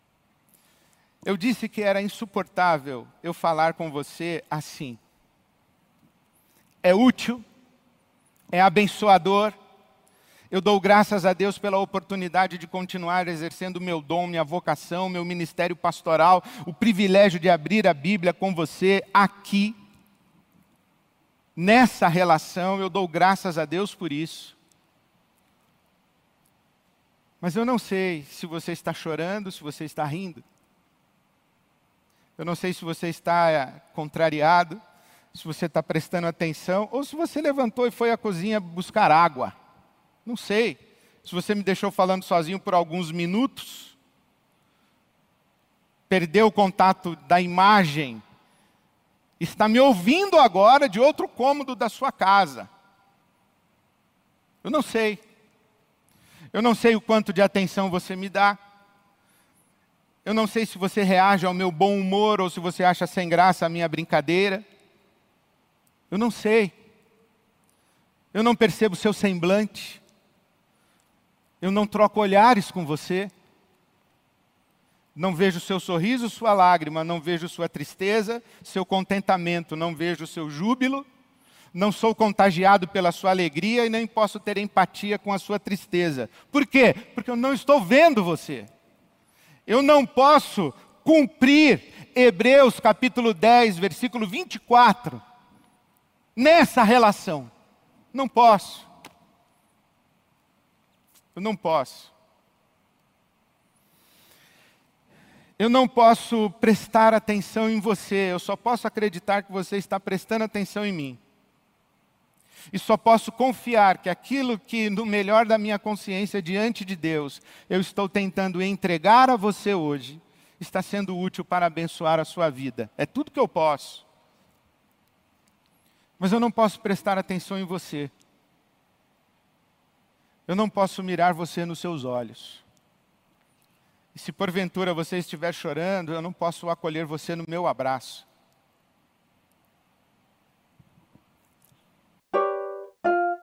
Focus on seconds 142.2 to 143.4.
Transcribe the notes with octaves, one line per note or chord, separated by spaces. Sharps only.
G4 B4 C#5 D5
F4 F5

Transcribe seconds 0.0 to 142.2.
Eu disse que era insuportável eu falar com você assim. É útil, é abençoador. Eu dou graças a Deus pela oportunidade de continuar exercendo meu dom, minha vocação, meu ministério pastoral, o privilégio de abrir a Bíblia com você aqui. Nessa relação, eu dou graças a Deus por isso. Mas eu não sei se você está chorando, se você está rindo. Eu não sei se você está eh, contrariado, se você está prestando atenção, ou se você levantou e foi à cozinha buscar água. Não sei. Se você me deixou falando sozinho por alguns minutos, perdeu o contato da imagem, está me ouvindo agora de outro cômodo da sua casa. Eu não sei. Eu não sei o quanto de atenção você me dá. Eu não sei se você reage ao meu bom humor ou se você acha sem graça a minha brincadeira. Eu não sei. Eu não percebo seu semblante. Eu não troco olhares com você. Não vejo seu sorriso, sua lágrima, não vejo sua tristeza, seu contentamento, não vejo seu júbilo não sou contagiado pela sua alegria e nem posso ter empatia com a sua tristeza. Por quê? Porque eu não estou vendo você. Eu não posso cumprir Hebreus capítulo 10, versículo 24, nessa relação. Não posso. Eu não posso. Eu não posso prestar atenção em você, eu só posso acreditar que você está prestando atenção em mim. E só posso confiar que aquilo que, no melhor da minha consciência diante de Deus, eu estou tentando entregar a você hoje, está sendo útil para abençoar a sua vida. É tudo que eu posso. Mas eu não posso prestar atenção em você. Eu não posso mirar você nos seus olhos. E se porventura você estiver chorando, eu não posso acolher você no meu abraço.